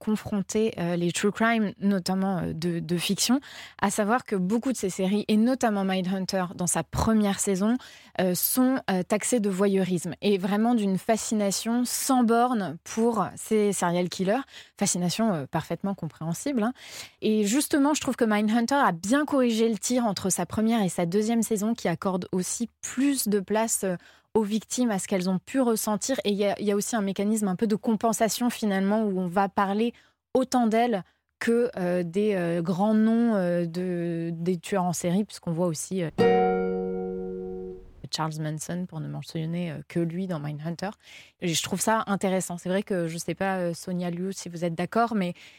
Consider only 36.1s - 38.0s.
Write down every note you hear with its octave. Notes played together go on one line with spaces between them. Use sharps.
F#3 A#4 F#5